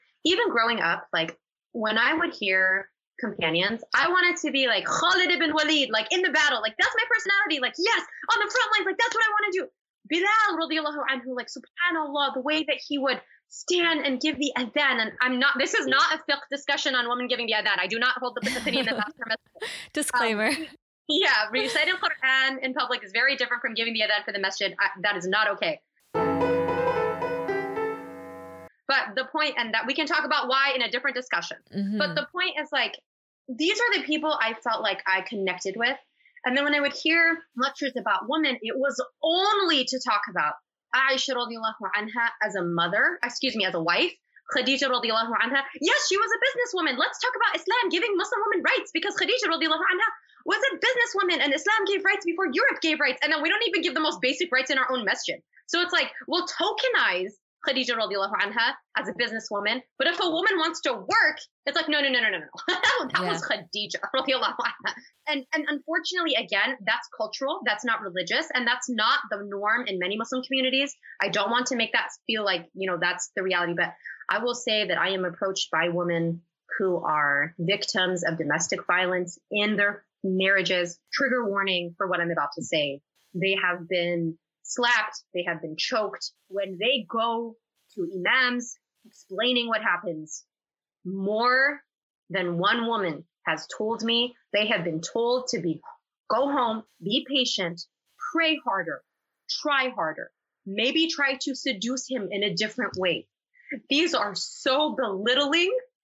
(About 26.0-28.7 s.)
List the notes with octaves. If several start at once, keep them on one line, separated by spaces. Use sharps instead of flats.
F#2 E3 A4
B4
B4
C5
B4
A4
B4
G4
A4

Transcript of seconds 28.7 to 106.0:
But the point, and that we can talk about why in a different discussion. Mm-hmm. But the point is like, these are the people I felt like I connected with. And then when I would hear lectures about women, it was only to talk about Aisha radiallahu anha as a mother, excuse me, as a wife, Khadija radiallahu anha. Yes, she was a businesswoman. Let's talk about Islam giving Muslim women rights because Khadija radiallahu anha was a businesswoman and Islam gave rights before Europe gave rights. And then we don't even give the most basic rights in our own masjid. So it's like, we'll tokenize Khadija radiallahu anha as a businesswoman. But if a woman wants to work, it's like, no, no, no, no, no, no. that yeah. was Khadija radiallahu anha. And, and unfortunately, again, that's cultural. That's not religious. And that's not the norm in many Muslim communities. I don't want to make that feel like, you know, that's the reality. But I will say that I am approached by women who are victims of domestic violence in their marriages. Trigger warning for what I'm about to say. They have been slapped, they have been choked. When they go to imams explaining what happens, more than one woman has told me they have been told to be go home, be patient, pray harder, try harder, maybe try to seduce him in a different way. These are so belittling.